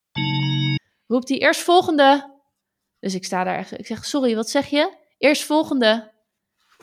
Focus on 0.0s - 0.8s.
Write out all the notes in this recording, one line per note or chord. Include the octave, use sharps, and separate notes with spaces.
C#3 F#3 A#3 D#4 A5
A#5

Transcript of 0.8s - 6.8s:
roept hij eerst volgende. Dus ik sta daar, ik zeg, sorry, wat zeg je? Eerst volgende.